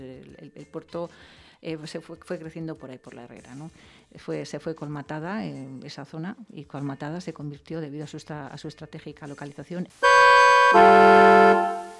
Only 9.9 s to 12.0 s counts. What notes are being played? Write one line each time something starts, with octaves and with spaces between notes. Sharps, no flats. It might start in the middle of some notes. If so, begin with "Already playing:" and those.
B4 C#5 G6
G3 F4 A4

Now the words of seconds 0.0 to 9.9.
el, puerto eh, se fue, creciendo por ahí, por la Herrera. ¿no? Fue, se fue colmatada en esa zona y colmatada se convirtió, debido a su, a su estratégica localización,